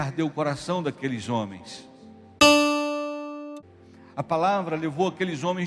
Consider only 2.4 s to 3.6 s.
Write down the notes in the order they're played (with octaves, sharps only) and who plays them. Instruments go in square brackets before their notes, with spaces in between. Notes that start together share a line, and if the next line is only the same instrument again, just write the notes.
[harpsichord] D4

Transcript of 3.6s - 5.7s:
A palavra levou aqueles homens